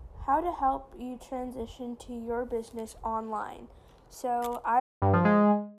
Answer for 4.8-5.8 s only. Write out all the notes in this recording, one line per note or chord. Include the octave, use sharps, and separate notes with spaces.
G2
F3
G#3